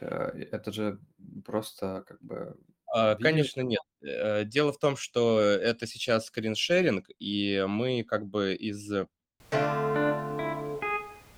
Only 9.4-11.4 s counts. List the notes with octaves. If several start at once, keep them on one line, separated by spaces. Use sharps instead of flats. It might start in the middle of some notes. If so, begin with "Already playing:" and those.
D3 A3 C4 D4 F4
D4
E4
G#4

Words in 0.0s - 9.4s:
Э, это же просто как бы... А, конечно, нет. Э, дело в том, что это сейчас скриншеринг, и мы как бы из